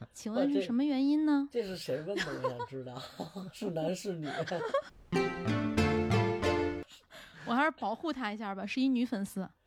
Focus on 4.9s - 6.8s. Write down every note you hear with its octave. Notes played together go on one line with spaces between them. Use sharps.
F3 C4 G4
A2 A3 D4
F2 D3 A3 F4 A4
A2 G3 F4 A4
F2 F3 D4 F4 A4